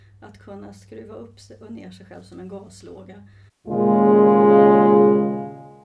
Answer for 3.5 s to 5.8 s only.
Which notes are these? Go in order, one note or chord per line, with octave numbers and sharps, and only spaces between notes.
D#2 A#2 C#3 G#3 F4